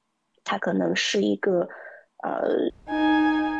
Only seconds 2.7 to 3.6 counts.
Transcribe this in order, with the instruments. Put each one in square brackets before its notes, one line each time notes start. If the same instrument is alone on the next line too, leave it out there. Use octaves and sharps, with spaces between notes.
[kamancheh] D#4 G#5